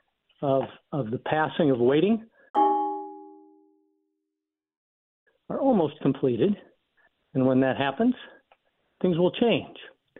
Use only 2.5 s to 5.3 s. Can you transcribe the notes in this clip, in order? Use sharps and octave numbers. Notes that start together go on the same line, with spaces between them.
D#4 G4 E5 G#5 C#6 D6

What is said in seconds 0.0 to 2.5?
of of the passing of waiting